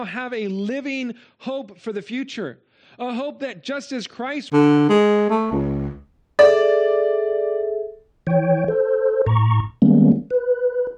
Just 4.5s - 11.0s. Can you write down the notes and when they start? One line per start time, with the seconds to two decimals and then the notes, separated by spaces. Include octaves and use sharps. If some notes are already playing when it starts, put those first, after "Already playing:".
4.53 D3
4.89 G#3
5.29 A3
5.51 C#2
6.39 G#4 A4 D5 E5
8.27 E3 C#5 G5
8.68 A4 C5
9.26 A2 A#5 C#6
9.82 D#3 G3 G#3 A#3 B3 C#4
10.31 B4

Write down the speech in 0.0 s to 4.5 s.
have a living hope for the future a hope that just as Christ